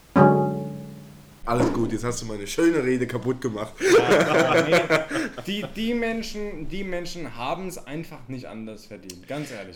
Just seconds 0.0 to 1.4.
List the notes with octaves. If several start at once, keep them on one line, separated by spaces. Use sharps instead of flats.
D3 F#3 G#3 C#4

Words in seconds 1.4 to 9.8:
Alles gut, jetzt hast du meine schöne Rede kaputt gemacht. Ja, nee, die, die Menschen, die Menschen haben es einfach nicht anders verdient, ganz ehrlich.